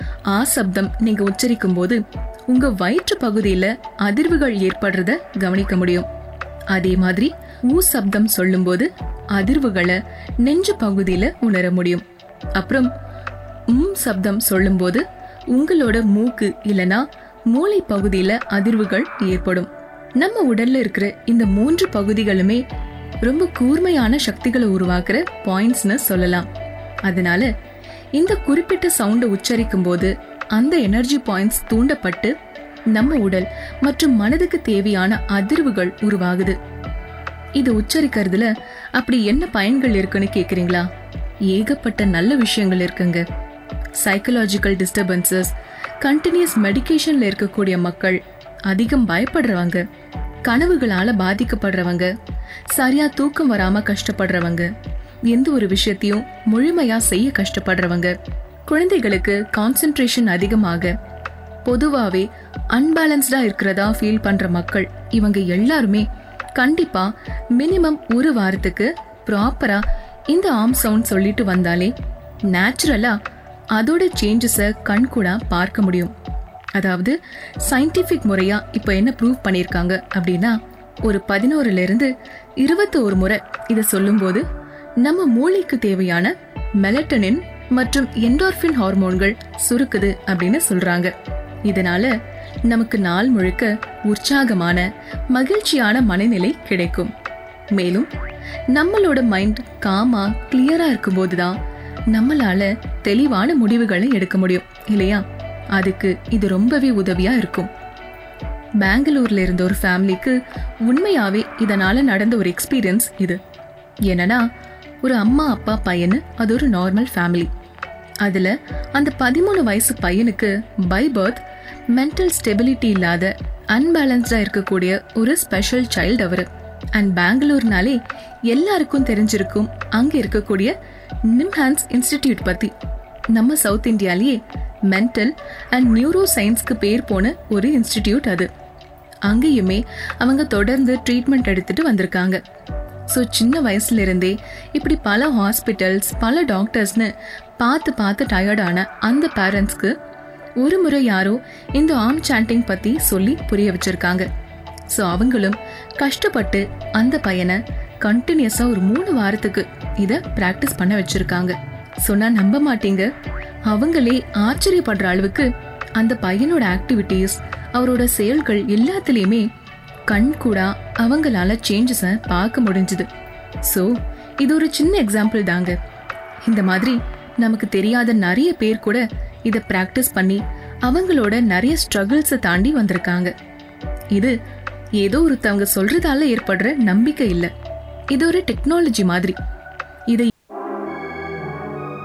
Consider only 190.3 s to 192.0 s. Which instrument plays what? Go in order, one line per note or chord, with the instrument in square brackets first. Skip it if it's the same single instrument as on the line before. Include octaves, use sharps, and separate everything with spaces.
[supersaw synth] G#3 C#4 E4 F4 G4
E2 G4 G#6 C#7
D3 G#3 F#4
G2 D#6